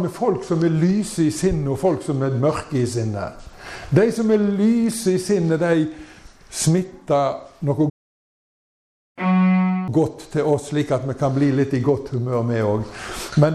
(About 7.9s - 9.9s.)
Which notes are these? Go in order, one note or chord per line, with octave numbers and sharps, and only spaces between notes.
F#3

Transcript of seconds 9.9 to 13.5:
godt til oss, slik at vi kan bli litt i godt humør, vi òg. Men